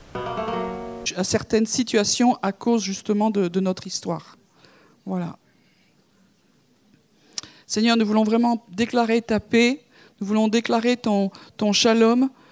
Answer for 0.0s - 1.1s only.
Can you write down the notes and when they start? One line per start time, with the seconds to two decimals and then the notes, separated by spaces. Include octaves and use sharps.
0.15 B2 B3
0.26 A#3
0.37 A3
0.48 A#3
0.53 F#3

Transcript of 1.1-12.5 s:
à certaines, situations à cause justement de, notre histoire. Voilà. Seigneur, nous voulons vraiment déclarer ta paix, nous voulons déclarer ton, ton shalom,